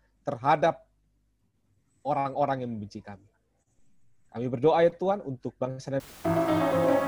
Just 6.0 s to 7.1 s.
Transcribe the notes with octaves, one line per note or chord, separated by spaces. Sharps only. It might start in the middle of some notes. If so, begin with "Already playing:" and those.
A1 E4
E4
A1 D#4
C#4
A1 C4
C4
C#4